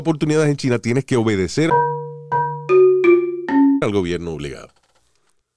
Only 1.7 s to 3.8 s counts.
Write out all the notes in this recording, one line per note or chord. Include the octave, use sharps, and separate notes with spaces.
D3
D3
F#4
F4
C#4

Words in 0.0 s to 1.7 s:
oportunidades en China, tienes que obedecer